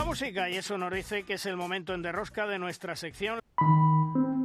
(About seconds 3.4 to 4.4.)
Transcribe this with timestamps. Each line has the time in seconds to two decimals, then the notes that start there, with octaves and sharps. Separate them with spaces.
3.58 D#3 B5
4.15 C4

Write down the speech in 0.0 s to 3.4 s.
la música y eso nos dice que es el momento en derrosca de nuestra sección